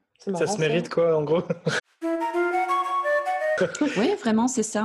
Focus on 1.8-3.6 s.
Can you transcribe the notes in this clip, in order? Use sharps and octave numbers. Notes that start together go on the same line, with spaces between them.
E4
A#5
F4
F#5
C#6
C#6
D5
F#5
D#5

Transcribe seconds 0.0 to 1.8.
ça se mérite quoi, en gros